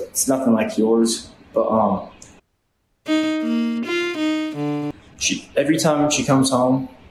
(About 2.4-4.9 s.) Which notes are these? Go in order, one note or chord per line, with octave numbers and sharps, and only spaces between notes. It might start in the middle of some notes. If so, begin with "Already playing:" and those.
D#4
A#3
F4
D#4
D3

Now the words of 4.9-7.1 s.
she every time she comes home